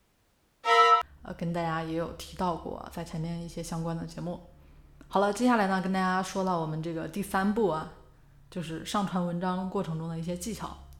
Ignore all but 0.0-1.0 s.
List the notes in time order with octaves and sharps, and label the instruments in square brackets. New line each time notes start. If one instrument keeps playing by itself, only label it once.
[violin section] A#4 F5 B5 [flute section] E6